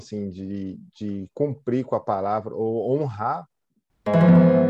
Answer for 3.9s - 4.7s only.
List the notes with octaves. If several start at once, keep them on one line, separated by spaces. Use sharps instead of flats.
G#2
E3
F3
B3
E3